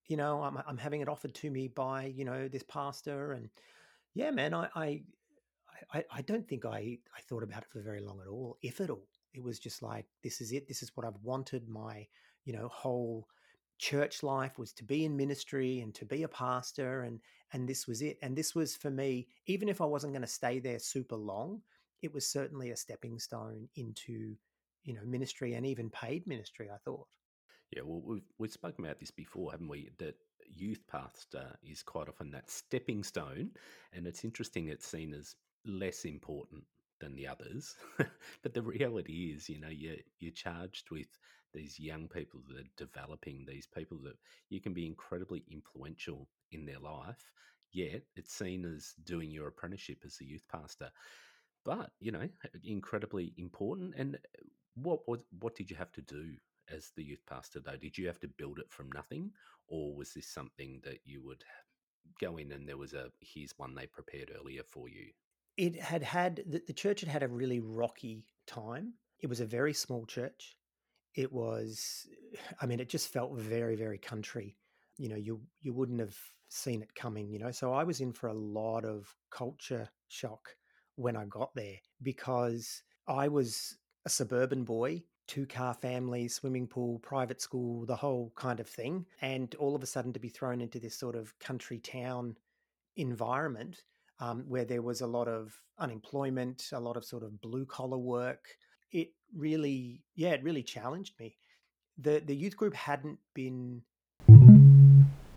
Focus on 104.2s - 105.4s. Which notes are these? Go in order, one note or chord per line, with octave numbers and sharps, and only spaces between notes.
A2
C#3
B2
G#3
C#3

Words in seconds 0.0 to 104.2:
You know, I'm I'm having it offered to me by you know this pastor, and yeah, man, I I I, I don't think I I thought about it for very long at all, if at all. It was just like, this is it. This is what I've wanted. My you know whole church life was to be in ministry and to be a pastor and and this was it. And this was for me even if I wasn't going to stay there super long it was certainly a stepping stone into you know ministry and even paid ministry I thought. Yeah well we've we've spoken about this before haven't we? That youth pastor is quite often that stepping stone and it's interesting it's seen as less important than the others. but the reality is, you know, you're, you're charged with these young people that are developing, these people that you can be incredibly influential in their life, yet it's seen as doing your apprenticeship as a youth pastor. But, you know, incredibly important. And uh, what, what, what did you have to do as the youth pastor, though? Did you have to build it from nothing? Or was this something that you would go in and there was a here's one they prepared earlier for you? It had had the, the church had had a really rocky time. It was a very small church. It was, I mean, it just felt very, very country. You know, you you wouldn't have seen it coming. You know, so I was in for a lot of culture shock when I got there because I was a suburban boy two car family, swimming pool, private school, the whole kind of thing. And all of a sudden to be thrown into this sort of country town environment um, where there was a lot of unemployment, a lot of sort of blue collar work. It really, yeah, it really challenged me. The the youth group hadn't been